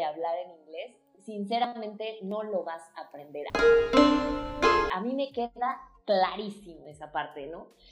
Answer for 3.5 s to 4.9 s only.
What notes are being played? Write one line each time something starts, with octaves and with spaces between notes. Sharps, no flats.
G#4 A#4
C4 D4
F4 G#4 A4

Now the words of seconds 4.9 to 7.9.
A mí me queda clarísimo esa parte, ¿no?